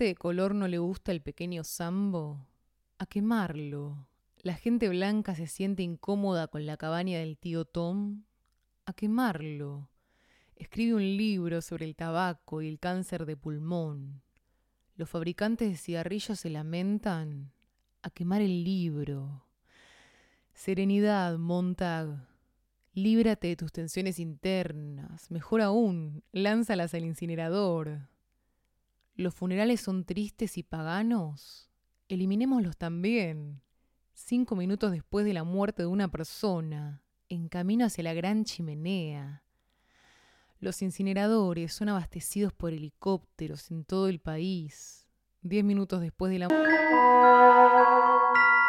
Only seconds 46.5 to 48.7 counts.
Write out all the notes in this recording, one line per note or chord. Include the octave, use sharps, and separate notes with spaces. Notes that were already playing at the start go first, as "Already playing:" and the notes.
Already playing: D#4
G#6 B6
B3 B5
F6 G#6
A#5
C#6 G#6
C#6
F6 B6 F7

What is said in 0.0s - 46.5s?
de color no le gusta el pequeño Sambo. A quemarlo, la gente blanca se siente incómoda con la cabaña del tío Tom. A quemarlo. Escribe un libro sobre el tabaco y el cáncer de pulmón. Los fabricantes de cigarrillos se lamentan. A quemar el libro. Serenidad, Montag. Líbrate de tus tensiones internas. Mejor aún, lánzalas al incinerador. ¿Los funerales son tristes y paganos? Eliminémoslos también cinco minutos después de la muerte de una persona, en camino hacia la gran chimenea. Los incineradores son abastecidos por helicópteros en todo el país. Diez minutos después de la